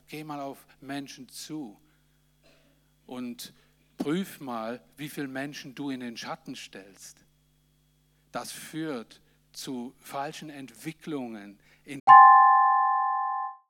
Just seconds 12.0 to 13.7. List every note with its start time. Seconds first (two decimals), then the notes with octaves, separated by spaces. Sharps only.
12.07 G5 G#5 C6 A6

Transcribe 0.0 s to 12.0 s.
Geh mal auf Menschen zu und prüf mal, wie viele Menschen du in den Schatten stellst. Das führt zu falschen Entwicklungen in